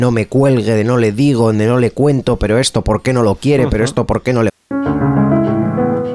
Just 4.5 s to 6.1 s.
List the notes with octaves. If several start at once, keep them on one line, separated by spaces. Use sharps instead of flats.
C#4
D2
C#3
G#3
E4
A2
E3
B3
B3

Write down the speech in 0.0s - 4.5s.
no me cuelgue, de no le digo, de no le cuento, pero esto por qué no lo quiere, pero esto por qué no le